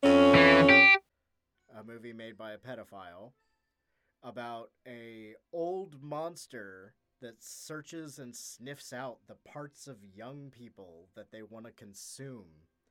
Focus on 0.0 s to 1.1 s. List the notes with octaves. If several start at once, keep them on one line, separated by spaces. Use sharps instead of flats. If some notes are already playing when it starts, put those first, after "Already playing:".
F2 C#4
E3
G4